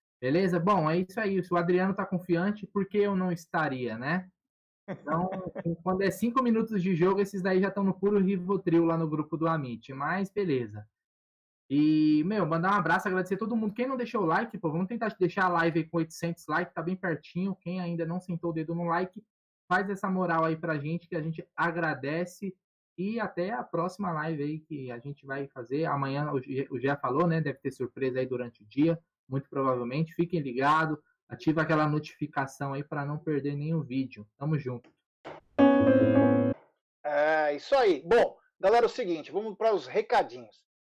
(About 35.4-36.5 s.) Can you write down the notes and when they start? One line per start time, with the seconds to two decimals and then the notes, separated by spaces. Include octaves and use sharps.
35.59 B3 C#4
35.79 A2
35.87 C4
36.00 A2
36.15 C#4
36.22 B3